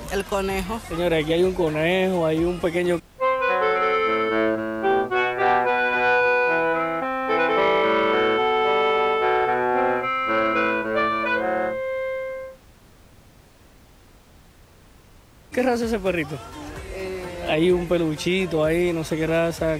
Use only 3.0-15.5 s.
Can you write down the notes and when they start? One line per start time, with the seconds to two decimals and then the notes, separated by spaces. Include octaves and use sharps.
3.21 C4 C5
3.42 B4
3.48 F#3
3.62 A4
3.75 C4
3.82 A4
4.03 A2
4.30 A2
4.57 A2
4.84 B2 G4
5.11 B2 F#4
5.38 B2 G4
5.65 B2 B4
5.93 B2
6.20 B2
6.48 E3
6.75 C4
7.02 C4
7.29 E3 A4
7.39 B4
7.49 A4
7.57 G3
7.83 A2
8.11 B2
8.38 B2
8.65 G3
8.92 B2
9.19 B2
9.47 B2
9.74 C4
10.01 C4
10.28 A2
10.55 A2 B4
10.83 A2
10.96 D5
11.10 A2
11.26 B4
11.37 F#3 C5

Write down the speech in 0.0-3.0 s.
el conejo. Señora, aquí hay un conejo, hay un pequeño.